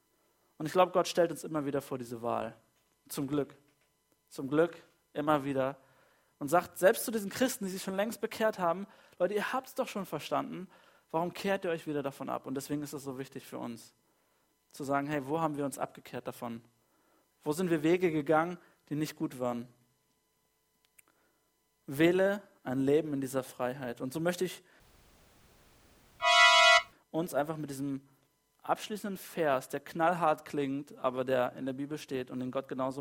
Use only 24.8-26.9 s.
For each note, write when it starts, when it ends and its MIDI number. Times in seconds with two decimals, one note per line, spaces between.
26.22 26.77 76
26.22 26.77 77
26.22 26.77 83
26.22 26.77 85
26.22 26.77 87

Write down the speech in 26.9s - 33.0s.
uns einfach mit diesem abschließenden Vers, der knallhart klingt, aber der in der Bibel steht und den Gott genauso